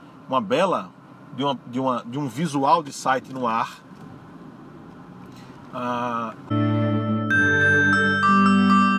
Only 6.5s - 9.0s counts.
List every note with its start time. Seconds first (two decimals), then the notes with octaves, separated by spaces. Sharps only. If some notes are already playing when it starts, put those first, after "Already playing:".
Already playing: A2 A3 D4 E6
7.30 G2 D3 G3 D4 A4 G6
7.61 G6
7.93 E6
8.23 G2 G3 B3 D6
8.46 E6
8.70 D6